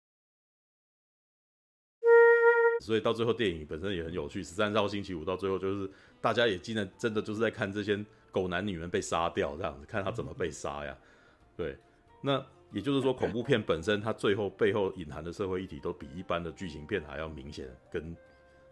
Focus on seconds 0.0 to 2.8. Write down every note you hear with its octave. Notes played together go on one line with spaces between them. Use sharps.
A#4